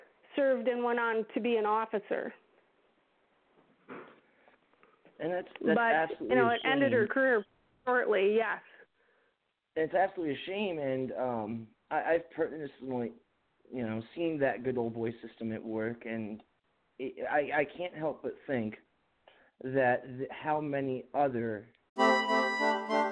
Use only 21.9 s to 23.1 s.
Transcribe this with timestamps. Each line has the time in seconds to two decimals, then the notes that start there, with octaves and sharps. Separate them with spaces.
21.98 A3 C4 G4 B5
22.28 A3 C4 G4 B5
22.59 A3 D4 G4
22.88 A3 D4 G4 C6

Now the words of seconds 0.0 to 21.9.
served and went on to be an officer. And that's that's but absolutely you know a it ended her career shortly yes. It's absolutely a shame, and um, I, I've personally you know, seen that good old boy system at work, and it, I I can't help but think that th- how many other